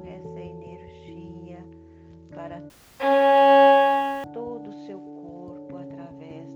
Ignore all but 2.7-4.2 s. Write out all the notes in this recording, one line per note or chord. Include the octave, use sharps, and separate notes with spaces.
C#4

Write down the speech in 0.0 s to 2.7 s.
essa energia para